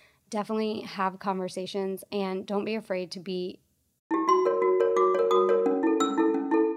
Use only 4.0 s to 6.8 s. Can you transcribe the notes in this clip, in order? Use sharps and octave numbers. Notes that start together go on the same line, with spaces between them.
E4 G4
F#4 C6
A#4 C#5
F#4
A#4 C#5
F#4 D6
A#4 C#5
F#4 D#6
A#4 C#5
C#4
E4 A4
C#4 E6
E4 A4
C#4
E4 A4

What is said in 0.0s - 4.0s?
definitely have conversations and don't be afraid to be